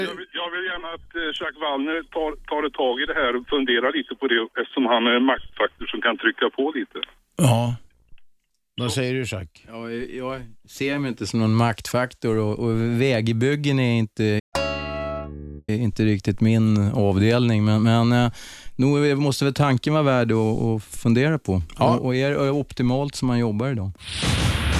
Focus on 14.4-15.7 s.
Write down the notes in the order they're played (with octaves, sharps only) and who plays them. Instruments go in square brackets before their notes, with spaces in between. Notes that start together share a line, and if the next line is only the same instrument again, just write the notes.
[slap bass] D2 [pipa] C#4 [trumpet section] E5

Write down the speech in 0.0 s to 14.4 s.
Jag vill, jag vill gärna att eh, Jacques Wallner tar, tar ett tag i det här och funderar lite på det eftersom han är en maktfaktor som kan trycka på lite. Ja. Vad säger du Jacques? Ja, jag ser mig inte som någon maktfaktor och, och vägbyggen är inte,